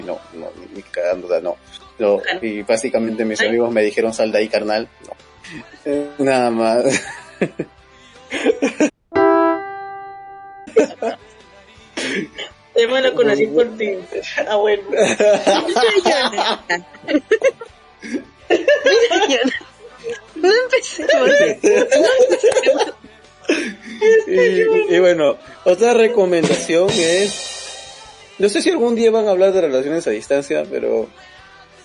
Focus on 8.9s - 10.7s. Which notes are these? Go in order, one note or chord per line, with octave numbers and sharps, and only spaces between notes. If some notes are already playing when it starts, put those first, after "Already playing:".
E4 G4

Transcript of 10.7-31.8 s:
Yo me lo conocí por ti. Ah, bueno. No empecé. y, y bueno, otra recomendación es, no sé si algún día van a hablar de relaciones a distancia, pero,